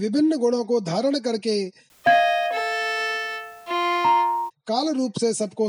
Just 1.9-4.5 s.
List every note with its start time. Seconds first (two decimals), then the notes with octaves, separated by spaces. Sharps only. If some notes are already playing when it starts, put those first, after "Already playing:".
2.06 D#5 F5 G#6
2.53 A4
3.68 F4
4.04 A#5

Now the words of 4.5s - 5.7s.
काल रूप से सबको